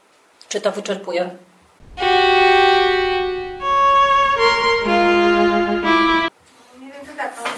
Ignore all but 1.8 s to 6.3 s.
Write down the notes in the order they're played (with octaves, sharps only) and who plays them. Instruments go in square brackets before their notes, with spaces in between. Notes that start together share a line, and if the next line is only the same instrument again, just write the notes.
[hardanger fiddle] F#4 G4
[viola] C#5
A#4 C6
G#3 F4
E4 D6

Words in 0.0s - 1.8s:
Czy to wyczerpuje?